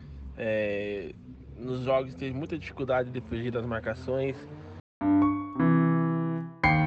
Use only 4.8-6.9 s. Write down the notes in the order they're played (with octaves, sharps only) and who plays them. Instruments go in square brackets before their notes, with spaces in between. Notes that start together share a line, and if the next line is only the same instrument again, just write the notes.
[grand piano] G2
C#6
C3 E3
D#2 G5 B5 C7 C#7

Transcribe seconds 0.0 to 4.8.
É, nos jogos teve muita dificuldade de fugir das marcações.